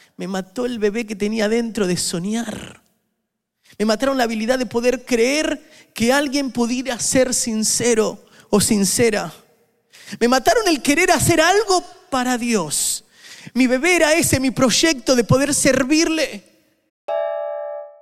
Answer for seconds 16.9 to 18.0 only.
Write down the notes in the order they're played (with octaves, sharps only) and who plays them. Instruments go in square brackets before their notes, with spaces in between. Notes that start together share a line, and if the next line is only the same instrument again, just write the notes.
[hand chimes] D5 E5 G#5